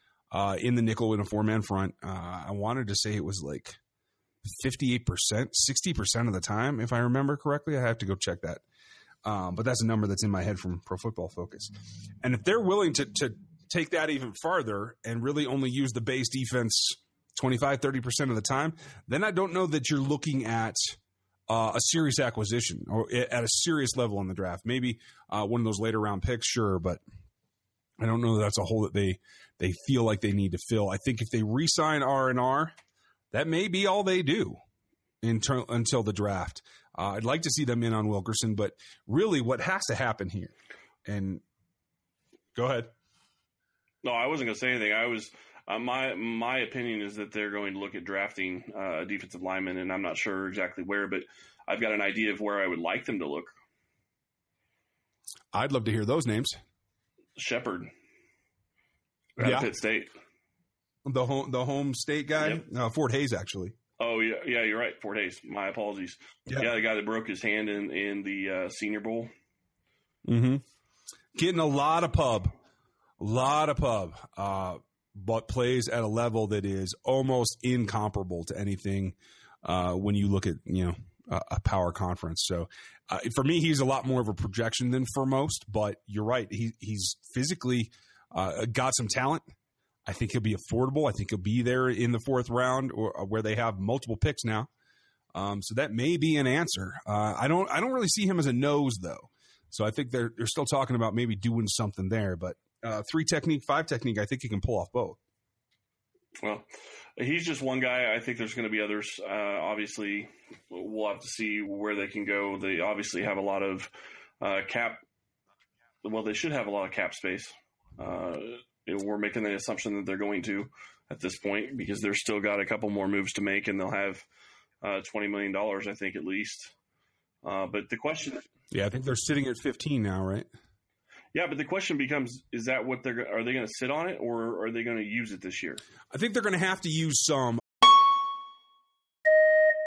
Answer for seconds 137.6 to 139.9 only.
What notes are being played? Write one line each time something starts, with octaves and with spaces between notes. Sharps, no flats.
C#6
D#5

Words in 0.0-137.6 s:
uh, in the nickel in a four man front. Uh, I wanted to say it was like 58%, 60% of the time, if I remember correctly. I have to go check that. Um, but that's a number that's in my head from Pro Football Focus. And if they're willing to, to take that even farther and really only use the base defense 25, 30% of the time, then I don't know that you're looking at uh, a serious acquisition or at a serious level in the draft. Maybe uh, one of those later round picks, sure, but I don't know that that's a hole that they they feel like they need to fill. I think if they re-sign R and R, that may be all they do until the draft. Uh, I'd like to see them in on Wilkerson, but really, what has to happen here? And go ahead. No, I wasn't going to say anything. I was uh, my my opinion is that they're going to look at drafting uh, a defensive lineman, and I'm not sure exactly where, but I've got an idea of where I would like them to look. I'd love to hear those names. Shepherd, yeah. Pitt State, the home the home state guy, yep. uh, Fort Hays actually. Oh yeah, yeah, you're right. Fort Hays. My apologies. Yep. Yeah, the guy that broke his hand in in the uh, Senior Bowl. Mm-hmm. Getting a lot of pub, a lot of pub. Uh, but plays at a level that is almost incomparable to anything uh, when you look at you know a, a power conference. So uh, for me, he's a lot more of a projection than for most. But you're right; he, he's physically uh, got some talent. I think he'll be affordable. I think he'll be there in the fourth round, or, where they have multiple picks now. Um, so that may be an answer. Uh, I don't. I don't really see him as a nose though. So I think they're they're still talking about maybe doing something there. But uh, three technique, five technique, I think he can pull off both. Well, he's just one guy. I think there's going to be others. Uh, obviously, we'll have to see where they can go. They obviously have a lot of uh, cap. Well, they should have a lot of cap space. We're making the assumption that they're going to at this point because they're still got a couple more moves to make, and they'll have uh, twenty million dollars, I think, at least. Uh, but the question, yeah, I think they're sitting at fifteen now, right? Yeah, but the question becomes: Is that what they're? Are they going to sit on it, or are they going to use it this year? I think they're going to have to use some.